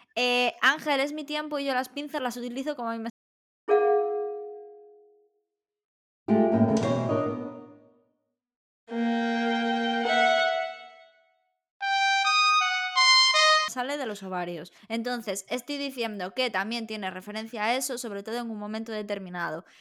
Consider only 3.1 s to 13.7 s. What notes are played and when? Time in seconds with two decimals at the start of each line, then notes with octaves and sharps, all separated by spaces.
3.68 E4 G#4 A#4 D5 F5 F#5
6.28 G#3 A3 F4 G4
6.52 F#2 A2 A#3 B3 G5
6.68 D#2 C#3 A3 A#3
6.80 B2 E3 G3 F4 C5 C#5
7.09 D4 A#4 C#5 D#5
7.26 B3
8.91 A#3 G5
10.03 E5 F#5
11.82 G5
12.25 D#6
12.61 F#5
12.97 C6
13.34 D#5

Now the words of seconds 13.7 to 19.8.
sale de los ovarios. Entonces, estoy diciendo que también tiene referencia a eso, sobre todo en un momento determinado.